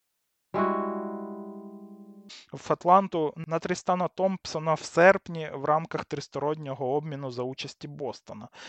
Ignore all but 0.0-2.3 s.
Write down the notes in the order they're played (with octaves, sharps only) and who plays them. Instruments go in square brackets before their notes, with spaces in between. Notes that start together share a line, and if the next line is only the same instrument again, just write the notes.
[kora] G3 G#3 E4 F#4